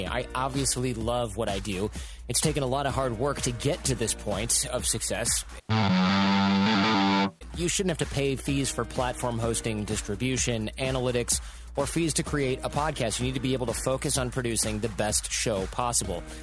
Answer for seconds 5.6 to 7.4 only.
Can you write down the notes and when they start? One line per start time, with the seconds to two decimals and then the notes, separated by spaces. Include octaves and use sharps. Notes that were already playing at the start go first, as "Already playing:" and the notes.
5.70 A2
5.82 G2
5.89 F#2
6.09 G2
6.66 A2
6.75 G2
6.84 A2
6.94 G2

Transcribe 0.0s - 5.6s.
I obviously love what I do. It's taken a lot of hard work to get to this point of success.